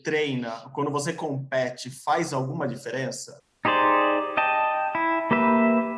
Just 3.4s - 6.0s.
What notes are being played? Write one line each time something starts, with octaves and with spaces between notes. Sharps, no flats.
D#4 G4 G#4 C5 D5
D#5 G5 A5
E4
A#3 G4 B4 E5